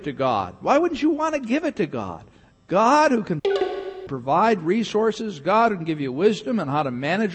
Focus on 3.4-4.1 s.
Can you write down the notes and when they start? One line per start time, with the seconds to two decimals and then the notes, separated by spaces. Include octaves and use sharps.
3.45 G4
3.50 F#5
3.56 C#5
3.61 F#4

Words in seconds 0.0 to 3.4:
to God. Why wouldn't you want to give it to God? God who can